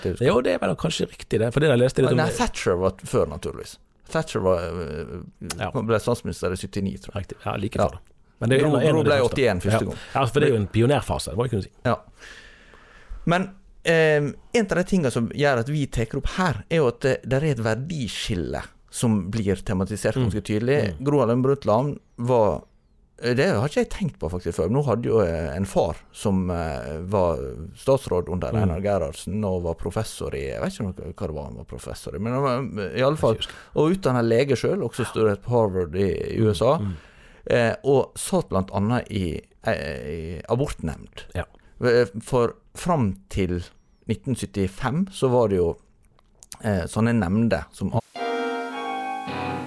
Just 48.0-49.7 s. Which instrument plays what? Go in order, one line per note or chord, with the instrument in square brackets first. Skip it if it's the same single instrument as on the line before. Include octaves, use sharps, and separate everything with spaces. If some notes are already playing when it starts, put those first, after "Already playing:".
[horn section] B3 D#4 G4 [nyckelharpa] C4 A#4 [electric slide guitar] F5
[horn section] G#2 G5 G#5 [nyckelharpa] C#6
[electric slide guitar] F#2 C3 C#4 [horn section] D#3 B3 [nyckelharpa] G4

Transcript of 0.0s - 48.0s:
Jo, det er vel kanskje riktig, det. For det jeg leste litt om Nei, Thatcher var før, naturligvis. Thatcher var, ble statsminister i 79, tror jeg. Riktig. Ja, like før, da. Men det Bro Gro ble 81 første gang. Ja, for det er jo en pionerfase, det må jeg kunne si. Ja. Men eh, en av de tingene som gjør at vi tar opp her, er jo at det, det er et verdiskille som blir tematisert mm. ganske tydelig. Mm. Gro Harlem Brundtland var det har ikke jeg tenkt på faktisk før. Nå hadde jo en far som var statsråd under mm. Einar Gerhardsen og var professor i Jeg vet ikke hva det var han var professor i, men i alle fall, og utdanna lege sjøl, også studert på Harvard i, i USA. Mm. Eh, og satt bl.a. I, eh, i abortnemnd. Ja. Eh, for fram til 1975 så var det jo eh, sånne nemnder som mm.